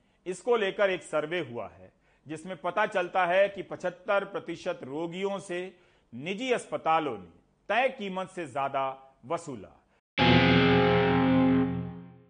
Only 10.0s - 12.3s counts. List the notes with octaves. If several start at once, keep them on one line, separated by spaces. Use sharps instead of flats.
E2 B2 F3 C4 G#4